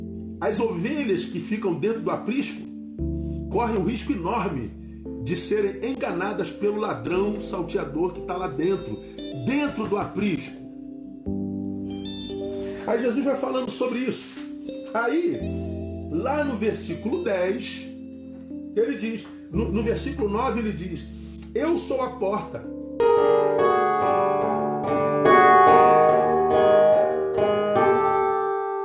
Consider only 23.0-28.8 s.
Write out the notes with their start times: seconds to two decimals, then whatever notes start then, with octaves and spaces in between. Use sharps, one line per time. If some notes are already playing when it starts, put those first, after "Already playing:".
Already playing: G#4 A#4
23.17 D3 G3
23.58 D2 F#4 G#4
24.00 D3 G3
24.41 D2
24.83 D3 G3
25.25 D#2 F#4 G#4
25.67 D#3 G#3
26.09 D#2
26.50 D#3 G#3
26.93 D#2
27.34 D#3 G#3
27.75 D#2 G4 A4